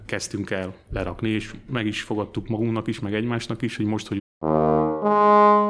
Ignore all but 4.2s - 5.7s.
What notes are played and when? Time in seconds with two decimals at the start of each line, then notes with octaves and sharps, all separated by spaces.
4.43 D#2
5.03 G#3